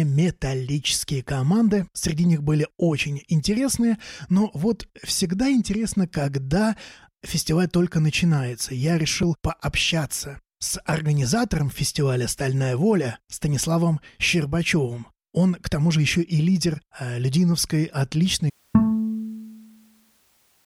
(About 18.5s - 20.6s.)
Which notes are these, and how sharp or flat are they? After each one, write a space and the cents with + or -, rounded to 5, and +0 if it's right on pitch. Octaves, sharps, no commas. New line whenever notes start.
A3 +0